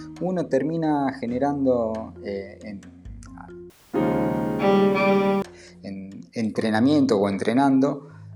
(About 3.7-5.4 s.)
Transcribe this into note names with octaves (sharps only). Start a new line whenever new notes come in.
D#2 C#3 F3 G#3 D#4
G3
G3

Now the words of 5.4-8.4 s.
entrenamiento o entrenando